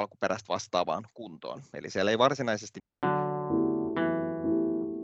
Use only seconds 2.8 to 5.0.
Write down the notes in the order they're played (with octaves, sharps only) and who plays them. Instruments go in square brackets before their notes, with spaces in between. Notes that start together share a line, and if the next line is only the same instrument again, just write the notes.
[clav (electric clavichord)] D3 [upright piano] F#3
[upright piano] A3 E4 G4
[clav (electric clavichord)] E3 [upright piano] F#3
[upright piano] A3 E4 G4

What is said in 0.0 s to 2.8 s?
alkuperäistä vastaavaan kuntoon. Eli siellä ei varsinaisesti